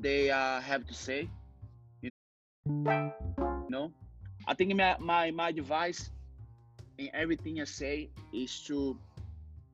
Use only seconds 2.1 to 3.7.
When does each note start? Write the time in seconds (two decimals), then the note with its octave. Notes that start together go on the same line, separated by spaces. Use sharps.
2.66 D3 D4
2.86 A4 E5 G5
3.20 C2 F2
3.38 C2 C#4 F4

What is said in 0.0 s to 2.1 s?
they uh, have to say, you